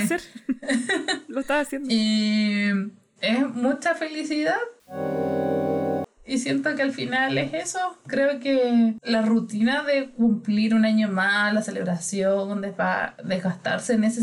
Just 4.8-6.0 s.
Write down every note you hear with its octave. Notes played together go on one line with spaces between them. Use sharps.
F#2 D#3 G3 C4 C#5 F#5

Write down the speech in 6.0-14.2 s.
y siento que al final es eso. Creo que la rutina de cumplir un año más, la celebración, despa- desgastarse en ese